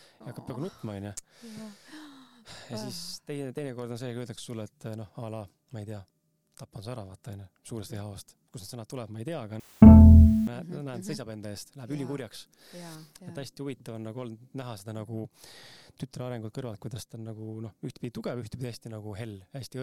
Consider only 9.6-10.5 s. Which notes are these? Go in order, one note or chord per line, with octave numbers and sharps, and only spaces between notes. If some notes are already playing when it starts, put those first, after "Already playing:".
E1 A3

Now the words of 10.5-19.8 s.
näed mm, -hmm. näen, seisab enda eest, läheb ja. ülikurjaks. et hästi huvitav on nagu olnud näha seda nagu tütre arengut kõrvalt, kuidas ta on nagu noh, ühtpidi tugev, ühtpidi hästi nagu hell, hästi